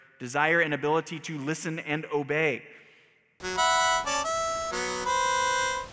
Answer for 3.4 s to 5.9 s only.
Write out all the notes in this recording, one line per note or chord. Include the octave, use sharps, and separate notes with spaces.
F#3
E5 F#5 B5
C#4 D5 A5
E5
F#3 B3
B4 C5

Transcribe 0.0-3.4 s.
desire and ability to listen and obey.